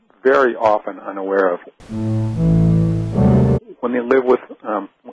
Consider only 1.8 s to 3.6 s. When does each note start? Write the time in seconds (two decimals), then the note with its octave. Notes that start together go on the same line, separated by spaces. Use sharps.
1.92 A2
2.35 A1 E3
3.13 D#2 C3 F#3 G3 A3